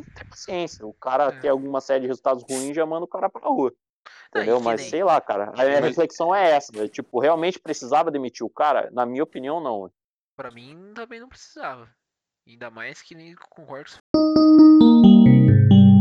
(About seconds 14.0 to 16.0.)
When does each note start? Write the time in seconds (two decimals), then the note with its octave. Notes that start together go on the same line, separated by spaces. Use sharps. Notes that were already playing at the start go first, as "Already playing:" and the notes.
14.14 D#4
14.36 D#4
14.59 D#4
14.81 A#3
15.04 G3
15.26 C3
15.48 G#2
15.71 G3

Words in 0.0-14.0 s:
não tem paciência. O cara É. tem alguma série de resultados ruins já manda o cara pra rua. Não, Entendeu? Mas sei lá, cara. A minha Mas- reflexão é essa. né? Tipo, realmente precisava demitir o cara? Na minha opinião, não. Pra mim também não precisava. Ainda mais que nem concordo com o que você